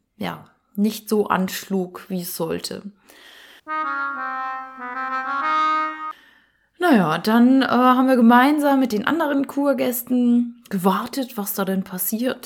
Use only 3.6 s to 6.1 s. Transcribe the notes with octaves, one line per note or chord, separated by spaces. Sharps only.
D#4
C#4
C4
B3
C4
C4
C#4
D#4